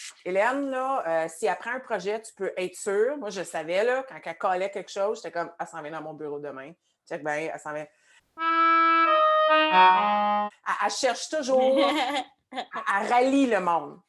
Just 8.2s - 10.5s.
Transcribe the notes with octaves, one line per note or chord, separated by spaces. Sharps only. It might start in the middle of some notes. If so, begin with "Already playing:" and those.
E4
D#5
D#4
F#3
G#3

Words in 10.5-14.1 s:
Elle, cherche toujours, elle, rallie le monde.